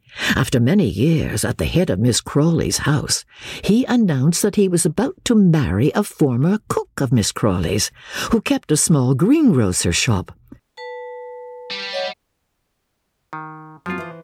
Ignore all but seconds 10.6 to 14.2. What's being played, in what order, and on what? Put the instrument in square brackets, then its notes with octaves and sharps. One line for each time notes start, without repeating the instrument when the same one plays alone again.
[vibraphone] B4 A5
[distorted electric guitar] G3 G4
[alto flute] C#5 [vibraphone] D#5 F#5
[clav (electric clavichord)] D#3
[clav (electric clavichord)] F3 F4 [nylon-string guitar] F#3 B3 C4
[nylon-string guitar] E3 C5